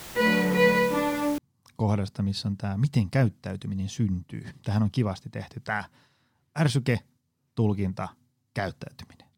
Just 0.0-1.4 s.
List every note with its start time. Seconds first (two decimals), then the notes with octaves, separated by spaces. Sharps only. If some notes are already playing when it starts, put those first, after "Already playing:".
0.18 D3 F#3 A3 B4
0.53 B4
0.91 D4